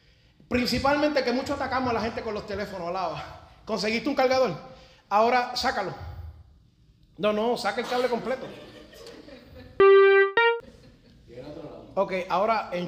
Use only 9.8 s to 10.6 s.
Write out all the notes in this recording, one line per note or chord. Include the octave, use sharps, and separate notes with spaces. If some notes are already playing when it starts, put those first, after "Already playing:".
Already playing: G4
A#4